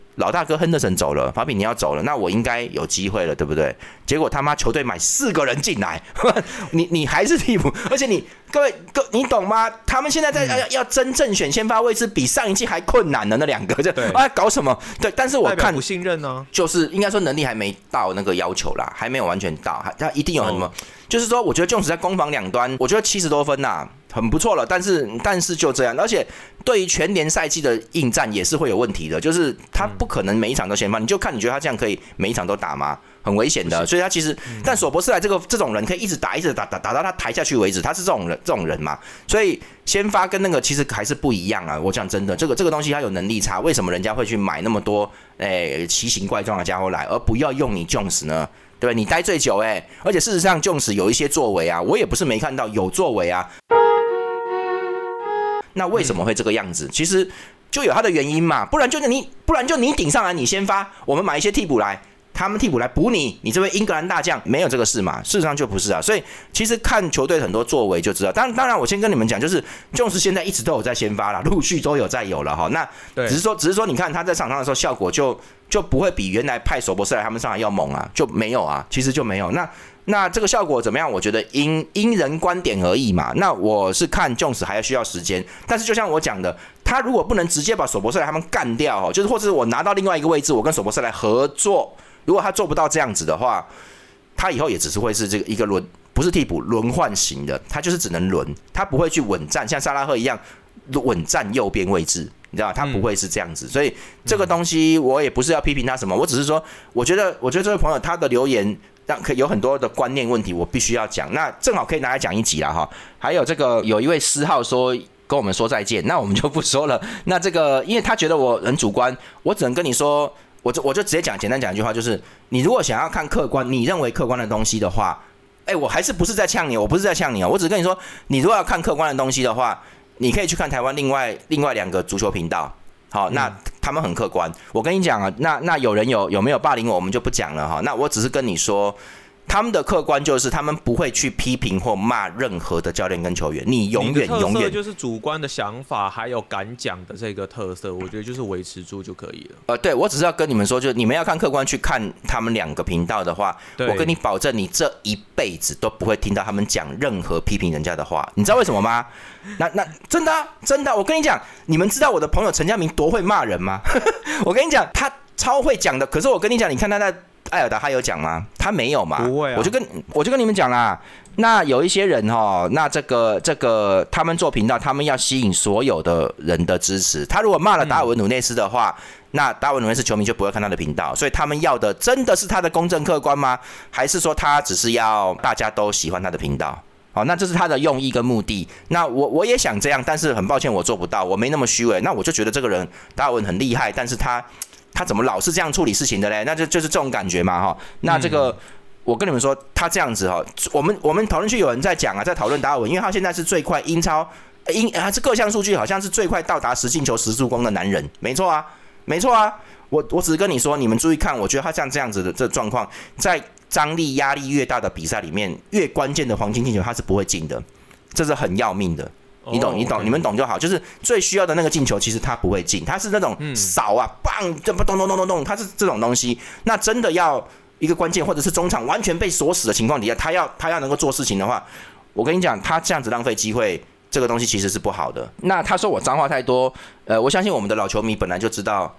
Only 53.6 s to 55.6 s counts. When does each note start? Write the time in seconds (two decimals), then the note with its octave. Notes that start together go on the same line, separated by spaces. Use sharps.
53.71 G#4 A#4
54.09 F#4
54.47 F#4
55.23 G#4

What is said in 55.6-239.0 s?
那为什么会这个样子？其实就有他的原因嘛，不然就是你，不然就你顶上来，你先发，我们买一些替补来，他们替补来补你，你这位英格兰大将没有这个事嘛？事实上就不是啊。所以其实看球队很多作为就知道。当当然，我先跟你们讲，就是 Jones 现在一直都有在先发了，陆续都有在有了哈。那只是说，只是说，你看他在场上的时候效果就就不会比原来派索博斯来他们上来要猛啊，就没有啊，其实就没有那。那这个效果怎么样？我觉得因因人观点而异嘛。那我是看 Jones 还要需要时间，但是就像我讲的，他如果不能直接把索博斯莱他们干掉哦，就是或者是我拿到另外一个位置，我跟索博斯莱合作，如果他做不到这样子的话，他以后也只是会是这个一个轮，不是替补轮换型的，他就是只能轮，他不会去稳站，像萨拉赫一样稳站右边位置，你知道他不会是这样子。所以这个东西我也不是要批评他什么，我只是说，我觉得，我觉得这位朋友他的留言。让可有很多的观念问题，我必须要讲。那正好可以拿来讲一集了哈。还有这个有一位私号说跟我们说再见，那我们就不说了。那这个因为他觉得我很主观，我只能跟你说，我就我就直接讲，简单讲一句话，就是你如果想要看客观，你认为客观的东西的话，哎，我还是不是在呛你，我不是在呛你啊，我只跟你说，你如果要看客观的东西的话，你可以去看台湾另外另外两个足球频道。好，那他们很客观。我跟你讲啊，那那有人有有没有霸凌我，我们就不讲了哈。那我只是跟你说。他们的客观就是他们不会去批评或骂任何的教练跟球员，你永远永远就是主观的想法还有敢讲的这个特色，我觉得就是维持住就可以了。呃，对我只是要跟你们说，就是你们要看客观去看他们两个频道的话，我跟你保证，你这一辈子都不会听到他们讲任何批评人家的话。你知道为什么吗？那那真的真的，我跟你讲，你们知道我的朋友陈家明多会骂人吗？我跟你讲，他超会讲的。可是我跟你讲，你看他在。艾尔达他有讲吗？他没有嘛。不会啊。我就跟我就跟你们讲啦。那有一些人哈，那这个这个他们做频道，他们要吸引所有的人的支持。他如果骂了达尔文努内斯的话，那达尔文努内斯球迷就不会看他的频道。所以他们要的真的是他的公正客观吗？还是说他只是要大家都喜欢他的频道？好，那这是他的用意跟目的。那我我也想这样，但是很抱歉我做不到，我没那么虚伪。那我就觉得这个人达尔文很厉害，但是他。他怎么老是这样处理事情的嘞？那就就是这种感觉嘛，哈。那这个，我跟你们说，他这样子哈，我们我们讨论区有人在讲啊，在讨论达尔文，因为他现在是最快英超英啊，这各项数据好像是最快到达十进球十助攻的男人，没错啊，没错啊。我我只是跟你说，你们注意看，我觉得他像这样子的这状况，在张力压力越大的比赛里面，越关键的黄金进球他是不会进的，这是很要命的。你懂，你懂，你们懂就好。就是最需要的那个进球，其实他不会进，他是那种扫啊，棒，这不咚咚咚咚咚，他是这种东西。那真的要一个关键，或者是中场完全被锁死的情况底下，他要他要能够做事情的话，我跟你讲，他这样子浪费机会，这个东西其实是不好的。那他说我脏话太多，呃，我相信我们的老球迷本来就知道，